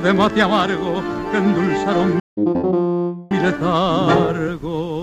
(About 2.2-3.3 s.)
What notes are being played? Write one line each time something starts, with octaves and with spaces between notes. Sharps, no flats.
G#2
F3
F2
F#3
F3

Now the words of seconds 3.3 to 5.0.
mi letargo